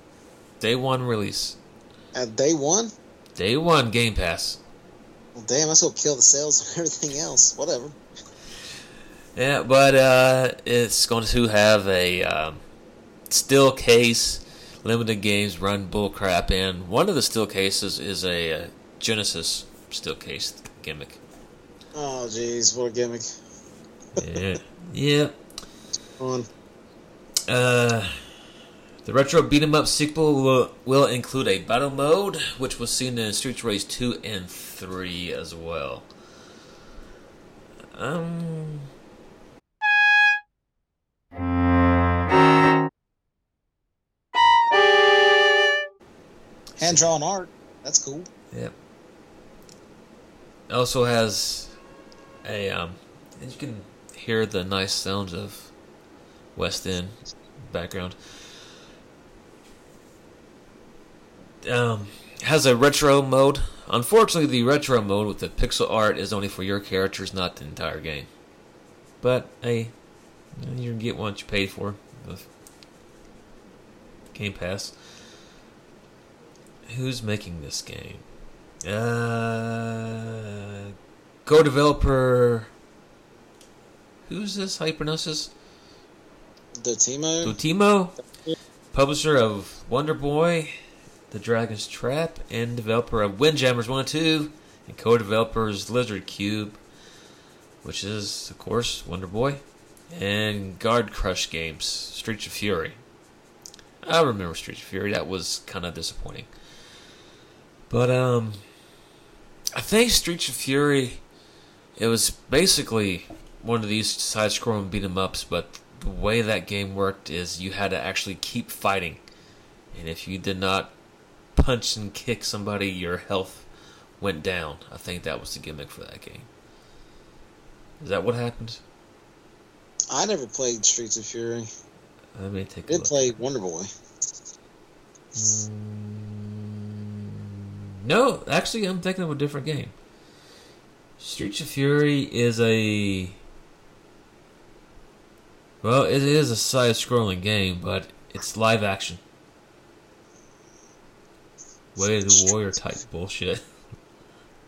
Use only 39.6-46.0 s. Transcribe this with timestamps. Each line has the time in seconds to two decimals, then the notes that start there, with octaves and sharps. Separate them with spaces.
39.83 G#5
41.36 F2 C4
42.30 D#3 C#4 F#4 C5 A#5 E6
44.35 A#5 B5
44.72 G4 G#4 D5